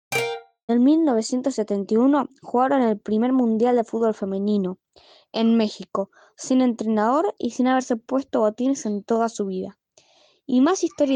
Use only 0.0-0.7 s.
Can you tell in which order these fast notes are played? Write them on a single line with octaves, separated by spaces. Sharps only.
G5 A#4 F5